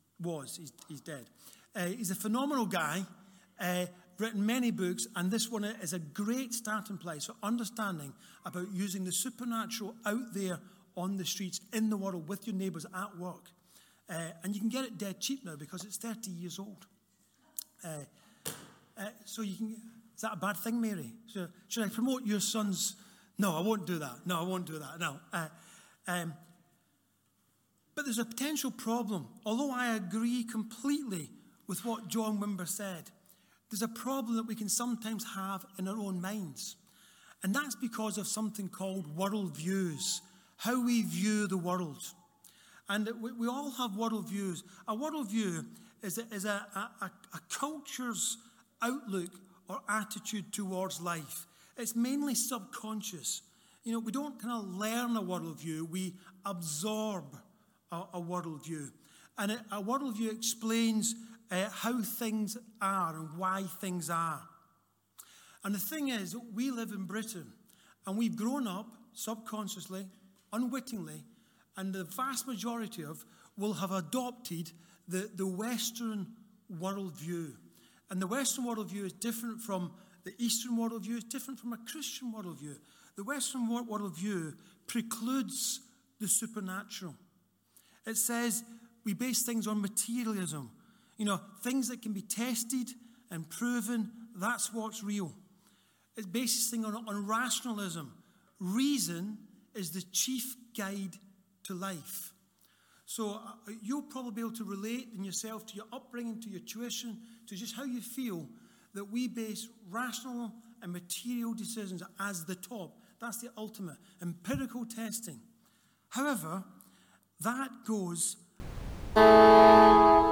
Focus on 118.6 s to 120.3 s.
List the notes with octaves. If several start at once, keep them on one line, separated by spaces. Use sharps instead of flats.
A3 E4 G#4